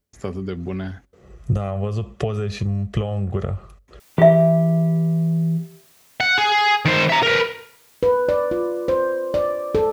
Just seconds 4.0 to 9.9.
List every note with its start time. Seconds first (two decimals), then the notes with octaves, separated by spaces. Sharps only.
4.18 E3 G4 G#4 E5
6.20 F#5
6.38 G#4
6.85 D#3 C5
7.10 E5 A#5
7.23 A#4 B4
8.03 B4
8.29 D5
8.51 F4
8.88 C5
9.34 D5
9.75 A4